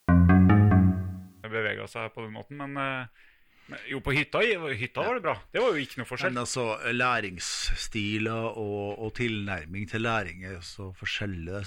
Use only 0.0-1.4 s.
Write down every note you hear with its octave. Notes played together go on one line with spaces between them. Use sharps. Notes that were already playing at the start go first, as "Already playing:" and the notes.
F2
F#2
G#2
F#2